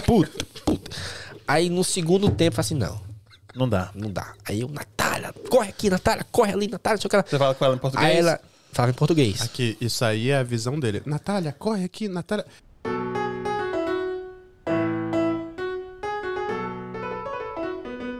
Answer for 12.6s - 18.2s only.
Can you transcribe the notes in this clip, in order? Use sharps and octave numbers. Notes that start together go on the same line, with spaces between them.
B2 F#3 A4
G#4
G#4
F#4
E4
F#4
A2 E3 E4
E4
F#4
G#4
F#4
G#4
B2 F#3 A4
A4
B4
A4
C#5
B4
A4
E4
F#4
B3
B3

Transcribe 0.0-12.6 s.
Puto, puto. Aí no segundo tempo, eu assim, não, Não dá. não dá. Aí eu, Natália, corre aqui, Natália, corre ali, Natália, sei o que. Você fala com ela em português? Aí ela falava em português. Aqui, isso aí é a visão dele. Natália, corre aqui, Natália.